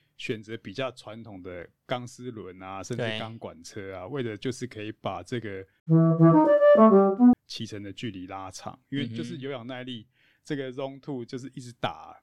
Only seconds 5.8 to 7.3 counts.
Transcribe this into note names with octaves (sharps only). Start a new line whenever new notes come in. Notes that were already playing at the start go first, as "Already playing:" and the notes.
E3
E3
D#4
D5
D5
A3
G3
B3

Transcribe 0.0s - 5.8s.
选择比较传统的钢丝轮啊，甚至钢管车啊，为了就是可以把这个。